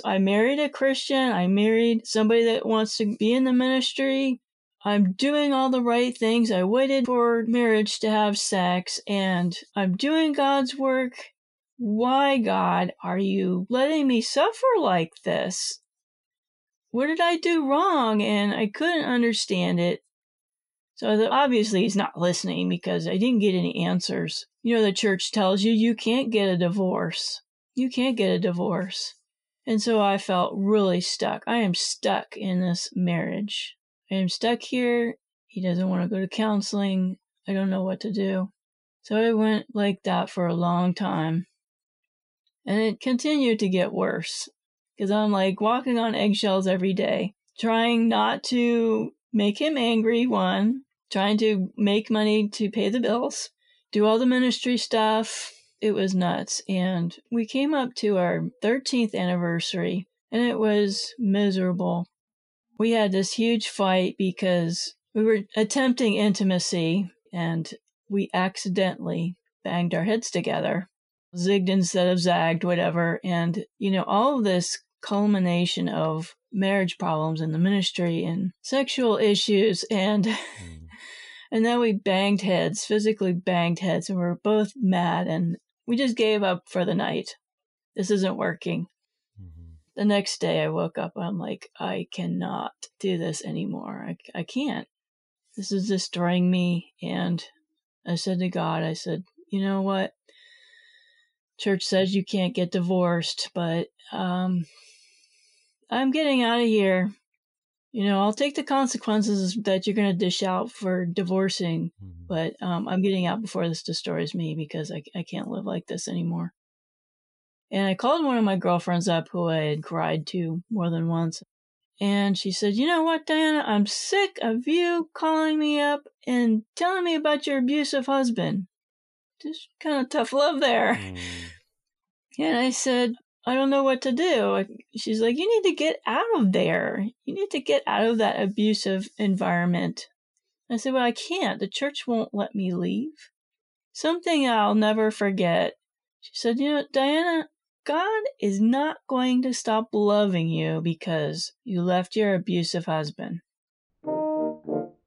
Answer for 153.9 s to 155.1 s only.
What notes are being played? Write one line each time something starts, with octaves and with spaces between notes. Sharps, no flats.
F2 C3 D#3 D#4
D#2 D#3
D#2 D3 F3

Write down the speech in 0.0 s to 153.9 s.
I married a Christian. I married somebody that wants to be in the ministry. I'm doing all the right things. I waited for marriage to have sex and I'm doing God's work. Why, God, are you letting me suffer like this? What did I do wrong? And I couldn't understand it. So obviously he's not listening because I didn't get any answers. You know, the church tells you you can't get a divorce. You can't get a divorce. And so I felt really stuck. I am stuck in this marriage. I am stuck here. He doesn't want to go to counseling. I don't know what to do. So I went like that for a long time. And it continued to get worse because I'm like walking on eggshells every day, trying not to make him angry, one, trying to make money to pay the bills, do all the ministry stuff. It was nuts. And we came up to our 13th anniversary and it was miserable we had this huge fight because we were attempting intimacy and we accidentally banged our heads together, zigged instead of zagged, whatever. And, you know, all of this culmination of marriage problems in the ministry and sexual issues and mm. and then we banged heads physically banged heads and we were both mad and we just gave up for the night this isn't working the next day I woke up, I'm like, I cannot do this anymore. I, I can't. This is destroying me. And I said to God, I said, you know what? Church says you can't get divorced, but um, I'm getting out of here. You know, I'll take the consequences that you're going to dish out for divorcing, mm-hmm. but um, I'm getting out before this destroys me because I, I can't live like this anymore. And I called one of my girlfriends up who I had cried to more than once. And she said, You know what, Diana? I'm sick of you calling me up and telling me about your abusive husband. Just kind of tough love there. Mm. And I said, I don't know what to do. She's like, You need to get out of there. You need to get out of that abusive environment. I said, Well, I can't. The church won't let me leave. Something I'll never forget. She said, You know, Diana, God is not going to stop loving you because you left your abusive husband.